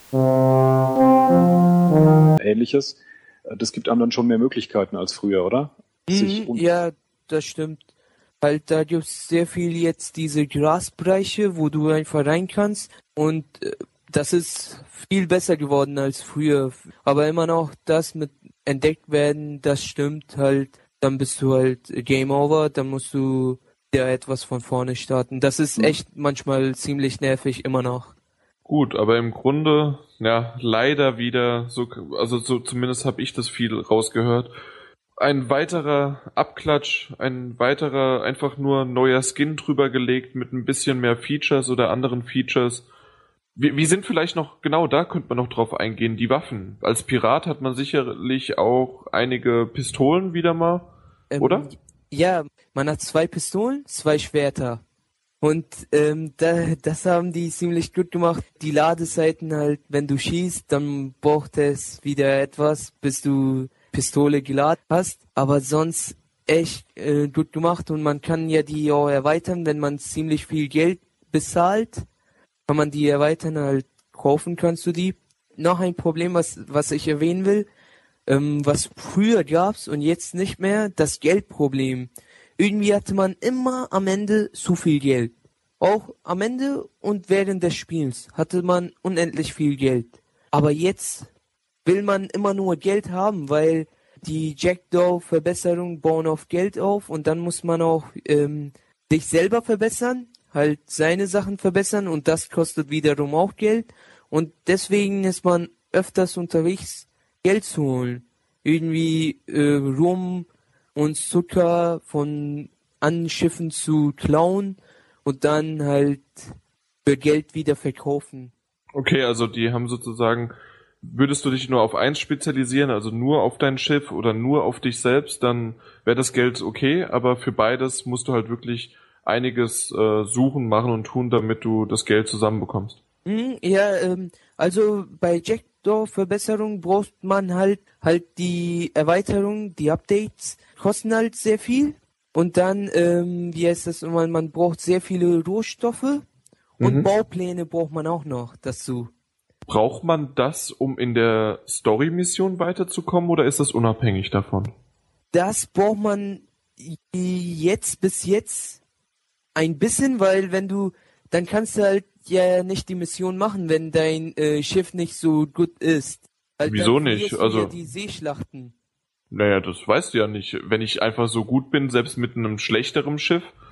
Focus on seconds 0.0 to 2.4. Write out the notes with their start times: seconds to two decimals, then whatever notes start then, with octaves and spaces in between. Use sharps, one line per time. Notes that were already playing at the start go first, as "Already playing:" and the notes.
0.14 C3
0.96 C4
1.29 F3
1.90 D#3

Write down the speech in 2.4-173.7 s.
und ähnliches. Äh, Das gibt einem dann schon mehr Möglichkeiten als früher, oder? Sich Mhm, ja, das stimmt. Halt, da gibt's sehr viel jetzt diese Grasbereiche, wo du einfach rein kannst und äh, das ist viel besser geworden als früher. Aber immer noch das mit entdeckt werden, das stimmt halt. Dann bist du halt Game Over, dann musst du ja etwas von vorne starten. Das ist Mhm. echt manchmal ziemlich nervig immer noch. Gut, aber im Grunde ja, leider wieder so, also so zumindest habe ich das viel rausgehört. Ein weiterer Abklatsch, ein weiterer einfach nur neuer Skin drüber gelegt mit ein bisschen mehr Features oder anderen Features. Wie, wie sind vielleicht noch, genau da könnte man noch drauf eingehen, die Waffen. Als Pirat hat man sicherlich auch einige Pistolen wieder mal, Ähm, oder? Ja, man hat zwei Pistolen, zwei Schwerter. Und ähm, da, das haben die ziemlich gut gemacht. Die Ladezeiten halt, wenn du schießt, dann braucht es wieder etwas, bis du Pistole geladen hast. Aber sonst echt äh, gut gemacht und man kann ja die auch erweitern, wenn man ziemlich viel Geld bezahlt, kann man die erweitern, halt kaufen kannst du die. Noch ein Problem, was, was ich erwähnen will, ähm, was früher gab's und jetzt nicht mehr, das Geldproblem. Irgendwie hatte man immer am Ende zu viel Geld. Auch am Ende und während des Spiels hatte man unendlich viel Geld. Aber jetzt will man immer nur Geld haben, weil die Jackdaw-Verbesserungen bauen auf Geld auf und dann muss man auch ähm, sich selber verbessern, halt seine Sachen verbessern und das kostet wiederum auch Geld und deswegen ist man öfters unterwegs, Geld zu holen. Irgendwie äh, Rum und Zucker von an Schiffen zu klauen und dann halt für Geld wieder verkaufen. Okay, also die haben sozusagen, würdest du dich nur auf eins spezialisieren, also nur auf dein Schiff oder nur auf dich selbst, dann wäre das Geld okay, aber für beides musst du halt wirklich einiges äh, suchen, machen und tun, damit du das Geld zusammenbekommst. Hm, ja, ähm, also bei Jackdaw Verbesserung braucht man halt halt die Erweiterung, die Updates kosten halt sehr viel und dann ähm, wie heißt das immer, man braucht sehr viele Rohstoffe und Mhm. Baupläne braucht man auch noch dazu. Braucht man das, um in der Story-Mission weiterzukommen oder ist das unabhängig davon? Das braucht man jetzt bis jetzt ein bisschen, weil wenn du dann kannst du halt ja nicht die Mission machen, wenn dein äh, Schiff nicht so gut ist. Weil Wieso dann nicht? Also- ja die Seeschlachten. Naja, das weißt du ja nicht. Wenn ich einfach so gut bin, selbst mit einem schlechteren Schiff,